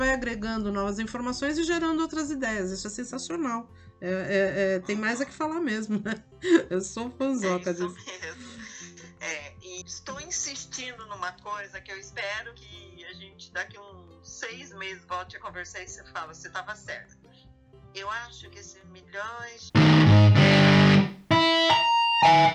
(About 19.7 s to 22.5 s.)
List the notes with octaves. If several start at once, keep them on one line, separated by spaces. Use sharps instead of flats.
D#3 A3
G#2
D3 G3
E4
A#5
E5 G#5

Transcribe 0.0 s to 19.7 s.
vai agregando novas informações e gerando outras ideias. Isso é sensacional. É, é- é, tem mais a que falar mesmo, né? Eu sou fãzoca é isso disso. mesmo. É, e estou insistindo numa coisa que eu espero que a gente daqui uns seis meses volte a conversar e você fala, você estava certo. Eu acho que esses milhões